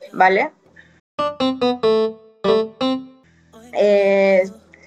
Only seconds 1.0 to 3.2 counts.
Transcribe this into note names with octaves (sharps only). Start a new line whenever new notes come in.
D4
C4
B3
A3
G3
A3
C4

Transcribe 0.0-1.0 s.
¿vale?